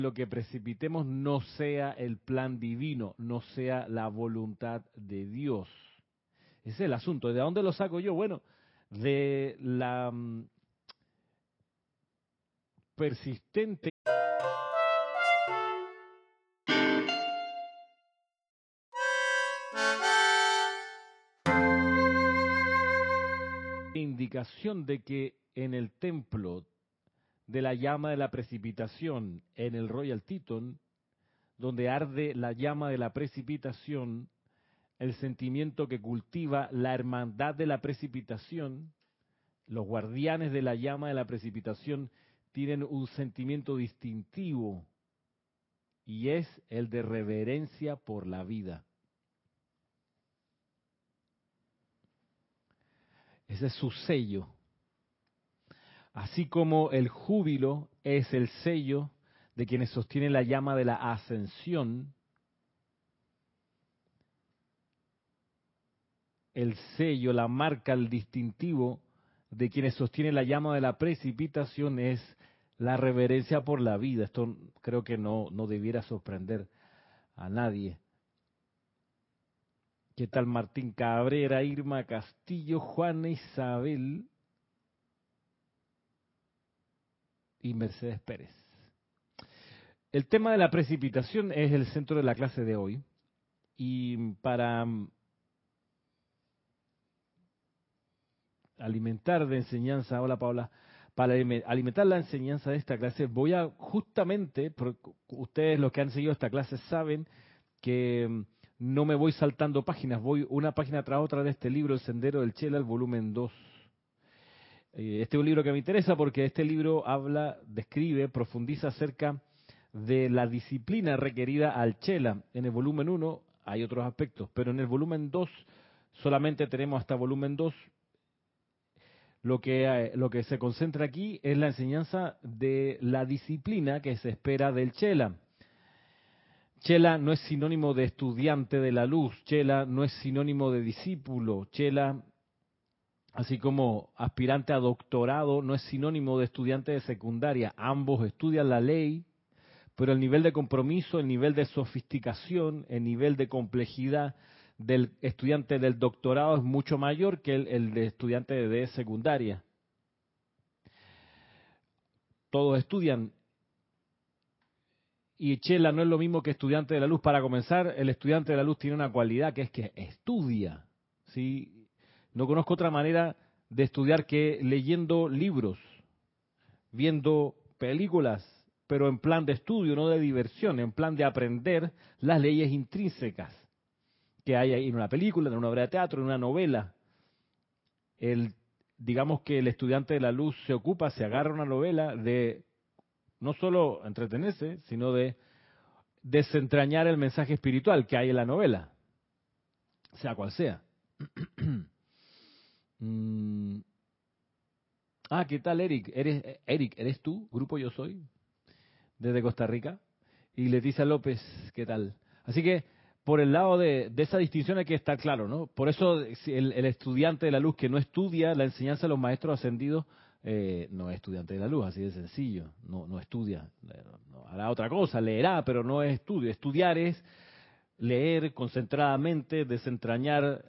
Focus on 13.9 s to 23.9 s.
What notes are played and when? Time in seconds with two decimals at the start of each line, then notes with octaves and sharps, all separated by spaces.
14.06 D#4 B4 F5
14.40 D4 C5
14.72 E5
15.15 F5
15.47 F#4 A4
16.69 C4 D4 D#4 G4 A4
17.09 F5
18.95 C5 C#5 B5
19.75 A3 C#4
20.01 G4 A4 F#5
21.46 F2 C5